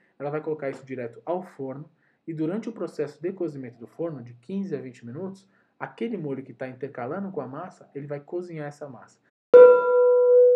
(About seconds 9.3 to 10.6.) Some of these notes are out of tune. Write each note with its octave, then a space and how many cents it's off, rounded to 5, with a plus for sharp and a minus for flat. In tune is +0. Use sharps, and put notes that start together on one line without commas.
B4 +0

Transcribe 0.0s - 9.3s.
ela vai colocar isso direto ao forno e durante o processo de cozimento do forno, de 15 a 20 minutos, aquele molho que está intercalando com a massa, ele vai cozinhar essa massa.